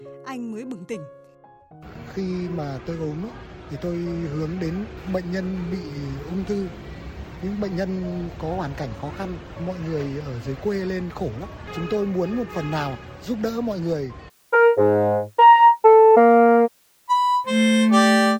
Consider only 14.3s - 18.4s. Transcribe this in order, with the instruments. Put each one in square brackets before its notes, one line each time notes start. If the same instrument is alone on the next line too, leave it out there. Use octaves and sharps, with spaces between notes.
[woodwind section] A#4
G#2
A#5
A4
A#3
[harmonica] B5
[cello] A3 [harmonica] C5
[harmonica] G4 D5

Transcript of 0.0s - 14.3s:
anh mới bừng tỉnh. Khi mà tôi ốm thì tôi hướng đến bệnh nhân bị ung thư những bệnh nhân có hoàn cảnh khó khăn, mọi người ở dưới quê lên khổ lắm. Chúng tôi muốn một phần nào giúp đỡ mọi người